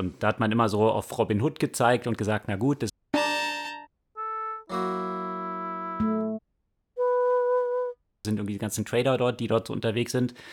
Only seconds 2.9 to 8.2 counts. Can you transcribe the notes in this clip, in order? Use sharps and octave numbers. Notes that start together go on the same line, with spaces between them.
D4 A5 A#5 G6
A4
F#3 A#3 E4 F#4
A3
B4